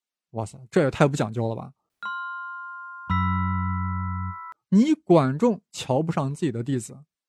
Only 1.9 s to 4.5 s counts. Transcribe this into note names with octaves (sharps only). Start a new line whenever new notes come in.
C6 F6
F#2 B5 E6 B6